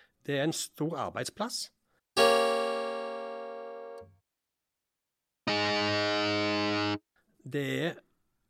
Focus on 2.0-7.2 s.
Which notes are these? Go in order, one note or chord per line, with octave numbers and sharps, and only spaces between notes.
A#3 C#4 G4
D#4 G#4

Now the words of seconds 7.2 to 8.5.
Det er